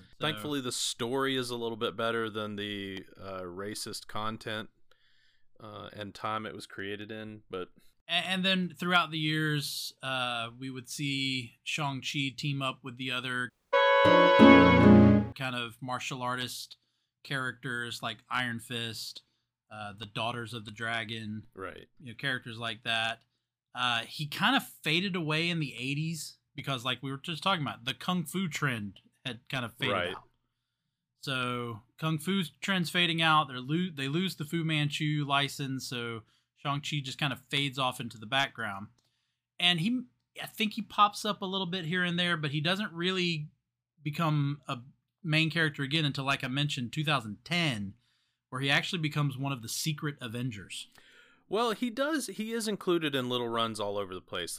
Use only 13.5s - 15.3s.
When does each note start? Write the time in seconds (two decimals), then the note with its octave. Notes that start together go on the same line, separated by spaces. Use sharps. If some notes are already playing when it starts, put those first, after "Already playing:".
13.74 A4 B4 C#5
14.05 F3 D4 D#4
14.39 F2 A#2 A3 C#4 D#4
14.81 G#3 D4